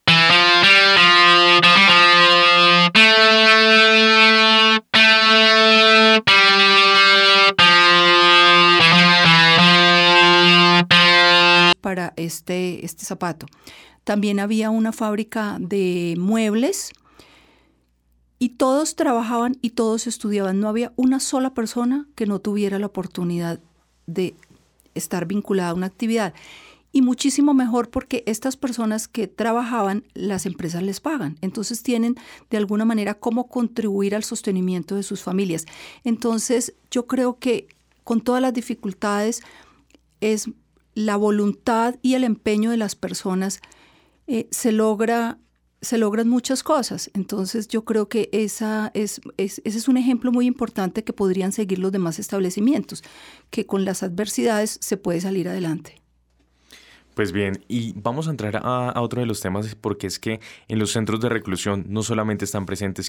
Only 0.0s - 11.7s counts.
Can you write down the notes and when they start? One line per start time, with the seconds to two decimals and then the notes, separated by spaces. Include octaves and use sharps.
0.08 E3
0.30 F3
0.63 G3
0.97 F3
1.63 F3
1.75 G3
1.88 F3
2.96 A3
4.95 A3
6.28 G3
7.59 F3
8.80 E3
8.92 F3
9.25 E3
9.59 F3
10.91 F3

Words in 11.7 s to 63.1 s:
para este, este zapato. También había una fábrica de muebles y todos trabajaban y todos estudiaban. No había una sola persona que no tuviera la oportunidad de estar vinculada a una actividad. Y muchísimo mejor porque estas personas que trabajaban, las empresas les pagan. Entonces tienen de alguna manera cómo contribuir al sostenimiento de sus familias. Entonces yo creo que con todas las dificultades es la voluntad y el empeño de las personas eh, se logra se logran muchas cosas. Entonces yo creo que esa es, ese es un ejemplo muy importante que podrían seguir los demás establecimientos, que con las adversidades se puede salir adelante. Pues bien, y vamos a entrar a, a, otro de los temas porque es que en los centros de reclusión no solamente están presentes